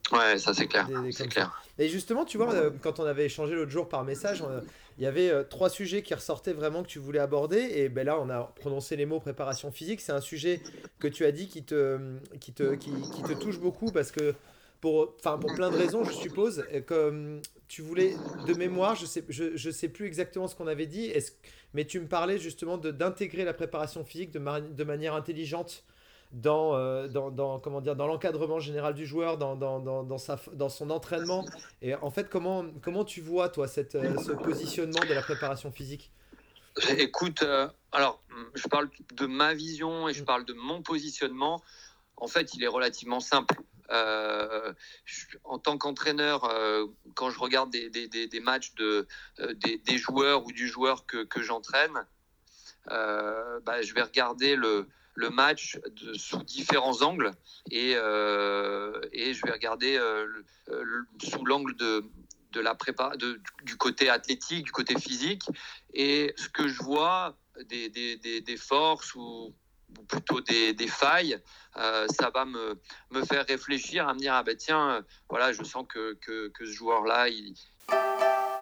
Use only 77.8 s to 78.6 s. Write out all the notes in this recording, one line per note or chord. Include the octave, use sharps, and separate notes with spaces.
G4 E5 A5 D6
G4 E5 A5 D6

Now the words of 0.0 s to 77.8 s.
Ouais, ça c'est clair. c'est clair. Et justement, tu vois, euh, quand on avait échangé l'autre jour par message, il y avait trois sujets qui ressortaient vraiment que tu voulais aborder. Et ben là, on a prononcé les mots préparation physique. C'est un sujet que tu as dit qui te, qui te, qui, qui te touche beaucoup parce que pour, pour plein de raisons, je suppose. Comme tu voulais, de mémoire, je sais, je, je sais plus exactement ce qu'on avait dit, est mais tu me parlais justement d'intégrer la préparation physique de, de manière intelligente dans, euh, dans, dans, comment dire, dans l'encadrement général du joueur, dans, dans, dans, sa, dans son entraînement. Et en fait, comment, comment tu vois, toi, cette, euh, ce positionnement de la préparation physique? Écoute, euh, alors, je parle de ma vision et je parle de mon positionnement. En fait, il est relativement simple. Euh, en tant qu'entraîneur, euh, quand je regarde des, matchs de, euh, des, joueurs ou du joueur que, j'entraîne, bah, je vais regarder le, match sous différents angles et, je vais regarder sous l'angle de, la du côté athlétique, du côté physique. Et ce que je vois, des, des, des forces ou ou plutôt des, des failles, euh, ça va me, me faire réfléchir, à me dire ah ben tiens, voilà, je sens que, que, que ce joueur-là, il,